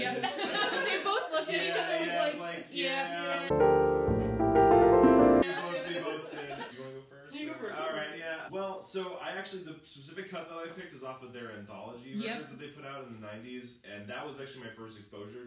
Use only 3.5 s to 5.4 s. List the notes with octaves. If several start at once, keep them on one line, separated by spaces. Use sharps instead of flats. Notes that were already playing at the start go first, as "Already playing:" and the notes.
Already playing: D2 D3 F3 A4 C5 D5
G4 A#4
A#1 A2 F3
E4 G4
G4 A#4
F4 A4
G4 A#4
A4 C5
C4 E4
A#3 D4